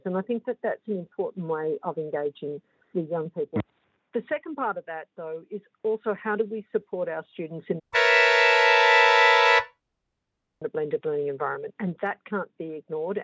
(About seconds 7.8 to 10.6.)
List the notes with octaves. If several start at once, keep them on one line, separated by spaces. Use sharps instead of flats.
A#4 B4 C#5 E5 A5